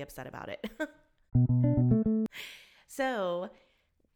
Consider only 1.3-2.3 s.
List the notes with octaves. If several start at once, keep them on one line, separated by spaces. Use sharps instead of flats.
B2
B2
D4
B2
A3
A3